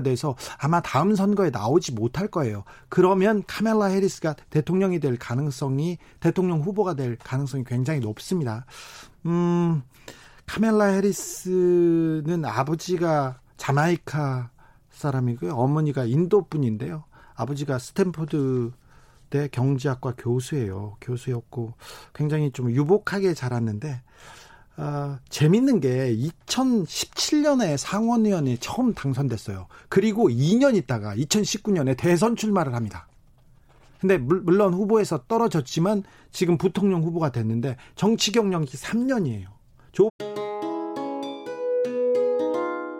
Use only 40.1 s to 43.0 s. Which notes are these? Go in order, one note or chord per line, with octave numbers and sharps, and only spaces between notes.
G#3
G#3
E4
C#4
D6
B4
B3
G#4
D#4
F4